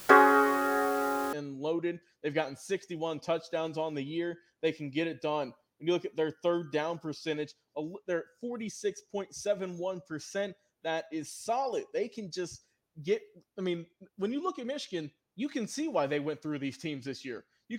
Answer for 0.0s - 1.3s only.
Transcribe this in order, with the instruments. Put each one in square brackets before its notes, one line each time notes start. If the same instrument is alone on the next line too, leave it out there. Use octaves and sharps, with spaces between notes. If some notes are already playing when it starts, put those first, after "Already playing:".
[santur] C#4 F#4 G#4 C5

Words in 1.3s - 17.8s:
and loaded. They've gotten 61 touchdowns on the year. They can get it done. When you look at their third down percentage, they're 46.71%. That is solid. They can just get, I mean, when you look at Michigan, you can see why they went through these teams this year. You